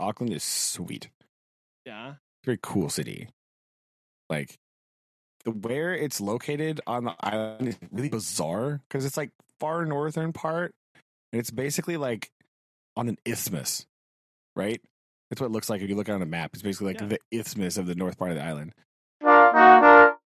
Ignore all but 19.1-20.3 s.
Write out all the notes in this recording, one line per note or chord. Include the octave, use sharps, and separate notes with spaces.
D4 F4 A#4 D5 F5
A#3 D#4 F#4
D4 F4 A#4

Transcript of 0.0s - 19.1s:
Auckland is sweet. yeah very cool city. Like the where it's located on the island is really bizarre because it's like far northern part, and it's basically like on an isthmus, right? That's what it looks like if you look on a map. It's basically like Yeah. the isthmus of the north part of the island,